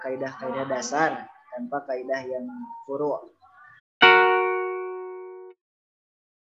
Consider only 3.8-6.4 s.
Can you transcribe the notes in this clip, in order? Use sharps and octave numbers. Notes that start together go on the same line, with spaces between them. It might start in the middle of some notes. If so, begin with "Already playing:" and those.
F#4 A#4 F#5